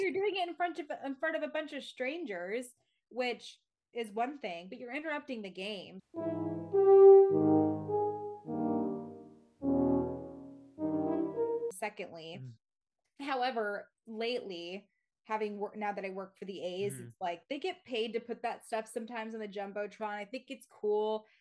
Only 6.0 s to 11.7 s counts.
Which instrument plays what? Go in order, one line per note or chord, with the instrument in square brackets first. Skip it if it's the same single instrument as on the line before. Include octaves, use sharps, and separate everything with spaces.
[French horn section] G#2 E3 E4
G4
G#2 D#3
G#4
G2 D#3 A#3
E2 B2 C#4
G2 D#3 D#4
E4
A#4